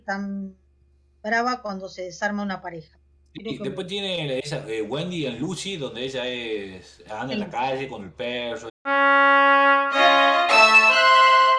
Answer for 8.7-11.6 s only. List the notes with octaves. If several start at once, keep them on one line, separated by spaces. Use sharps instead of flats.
C#4
C#4 F4 D#5
A3 E5 A5 E6
C5 E5 C6 F#6